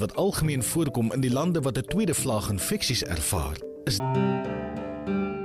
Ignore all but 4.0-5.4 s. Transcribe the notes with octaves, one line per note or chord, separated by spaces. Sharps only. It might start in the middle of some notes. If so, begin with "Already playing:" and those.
Already playing: C3
G3
D2
D2
G3